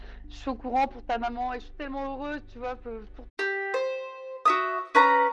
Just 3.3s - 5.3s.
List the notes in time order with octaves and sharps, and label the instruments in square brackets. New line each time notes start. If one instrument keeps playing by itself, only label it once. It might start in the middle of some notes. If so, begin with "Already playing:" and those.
[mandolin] G4
C5
F#4 E5 D#6
C#4 B4 A#5